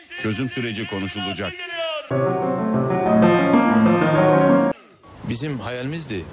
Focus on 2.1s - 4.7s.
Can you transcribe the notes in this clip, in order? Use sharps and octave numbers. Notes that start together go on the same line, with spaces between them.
C3 C#5
F#3
C4
A3
C3
F#3
A2 D#5
F3
C#4
A#3
A2
F3
D#3 D#5
F#3 C#5
C5
C#4
C#5
A#3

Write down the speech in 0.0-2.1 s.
Çözüm süreci konuşulacak.